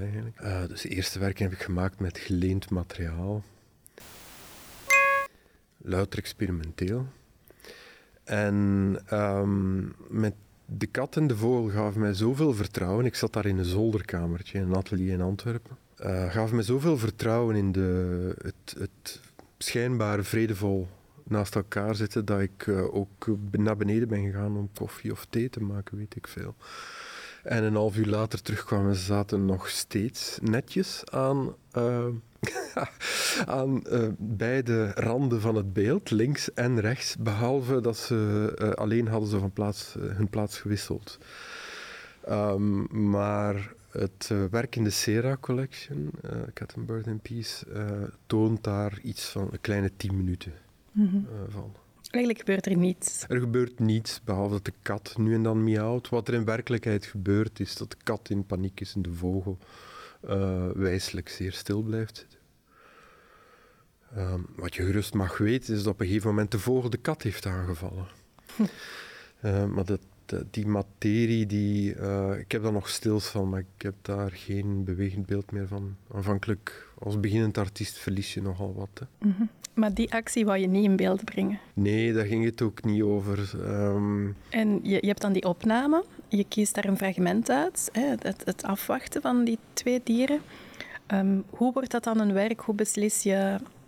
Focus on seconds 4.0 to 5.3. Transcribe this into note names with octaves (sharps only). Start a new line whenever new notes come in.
C#5 C7 D#7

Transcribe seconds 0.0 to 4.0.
eigenlijk. Uh, dus het eerste werk heb ik gemaakt met geleend materiaal